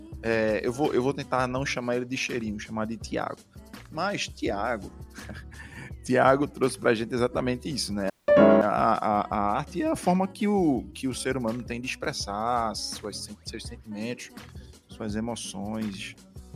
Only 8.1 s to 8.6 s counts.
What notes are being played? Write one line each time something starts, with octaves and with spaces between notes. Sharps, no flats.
D5
F#2 D#3 G#3 C#4 E4 C#5